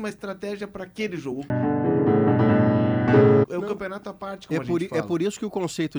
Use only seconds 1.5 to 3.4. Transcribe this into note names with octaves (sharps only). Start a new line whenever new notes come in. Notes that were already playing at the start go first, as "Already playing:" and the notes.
Already playing: G2 B2
B2 D3
C#3 E3
D3
A2 C#3
G2 B2
A2
G2 B2
B2
A2 C#3